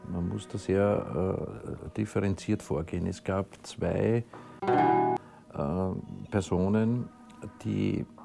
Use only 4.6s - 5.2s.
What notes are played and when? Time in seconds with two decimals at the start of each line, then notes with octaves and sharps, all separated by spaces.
4.62 G3
4.67 B2
4.73 D3
4.78 E3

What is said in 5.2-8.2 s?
äh, Personen, die